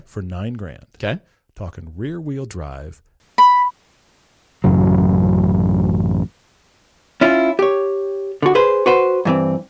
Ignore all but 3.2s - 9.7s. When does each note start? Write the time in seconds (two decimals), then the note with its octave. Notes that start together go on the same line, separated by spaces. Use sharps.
3.38 B5
4.64 A1 F#2 C#3 F#3
7.21 C#4 E4 F4
7.59 G4 C#5
8.42 D3 F#4
8.55 G#4 B4 C5
8.86 F#4 B4 C5
9.25 G2 E3 C4